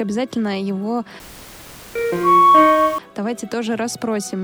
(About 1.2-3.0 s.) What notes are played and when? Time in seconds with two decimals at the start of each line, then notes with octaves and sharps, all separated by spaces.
1.95 A#4
2.12 F3
2.24 C#6
2.54 D#4